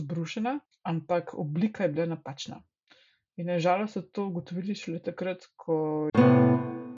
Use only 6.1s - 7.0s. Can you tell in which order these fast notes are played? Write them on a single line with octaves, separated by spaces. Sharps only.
A2 B3 C3